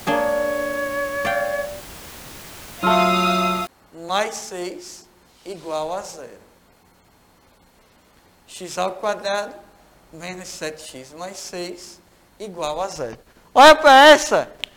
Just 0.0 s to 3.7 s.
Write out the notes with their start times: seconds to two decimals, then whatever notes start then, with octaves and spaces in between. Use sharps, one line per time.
0.07 A#3 D4 G#4 C#5
1.25 D5 F5 G5
2.83 F#3 A3 F4 F5 D#6 E6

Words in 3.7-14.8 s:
mais 6 igual a zero. x ao quadrado menos 7x mais 6 igual a zero. Olha para essa.